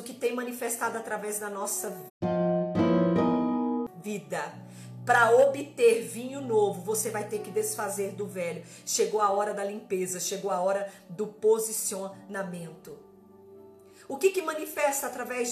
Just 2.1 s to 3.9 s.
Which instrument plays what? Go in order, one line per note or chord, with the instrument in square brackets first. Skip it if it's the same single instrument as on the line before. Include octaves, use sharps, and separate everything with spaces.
[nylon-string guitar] F3 F4 [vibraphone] D#5 F#5
[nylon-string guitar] F3 A#3 E4 [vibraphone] D#4 B4 C#5
[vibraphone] B3 D#4 G#5 [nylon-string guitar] A#4 D#5